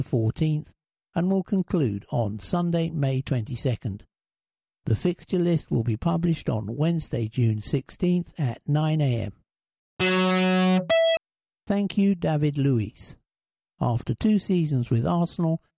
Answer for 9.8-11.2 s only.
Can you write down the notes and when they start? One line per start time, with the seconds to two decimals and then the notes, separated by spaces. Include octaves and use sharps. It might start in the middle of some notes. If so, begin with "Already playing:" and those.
10.00 F#3
10.90 E5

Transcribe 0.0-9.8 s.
the 14th, and will conclude on Sunday, May 22nd. The fixture list will be published on Wednesday, June 16th at 9am.